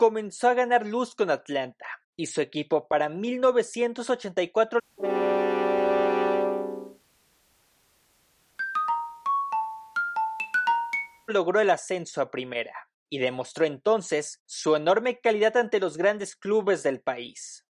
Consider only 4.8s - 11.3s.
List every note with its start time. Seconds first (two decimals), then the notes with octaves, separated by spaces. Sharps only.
5.00 G3 C4 D4 F#4 G#4
8.59 G6
8.75 D#6
8.88 A#5
9.26 C#6
9.52 A5
9.96 F6
10.16 A5
10.40 E7
10.54 F#6
10.67 A#5
10.93 C#7